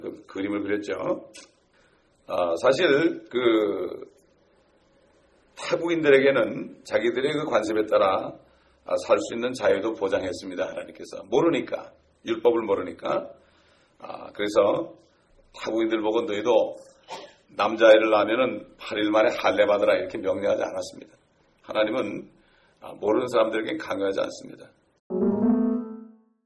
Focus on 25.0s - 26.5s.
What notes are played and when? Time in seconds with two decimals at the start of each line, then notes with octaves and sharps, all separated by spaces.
25.10 F#3 G#3
25.21 G3 A3
25.31 G#3 A#3
25.42 A3 B3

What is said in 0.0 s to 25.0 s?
그 그림을 그렸죠. 아, 사실 그 타국인들에게는 자기들의 그 관습에 따라 아, 살수 있는 자유도 보장했습니다. 하나님께서 모르니까 율법을 모르니까 아, 그래서 타국인들 보고 너희도 남자아이를 낳으면은 8일 만에 할례 받으라 이렇게 명령하지 않았습니다. 하나님은 아, 모르는 사람들에게 강요하지 않습니다.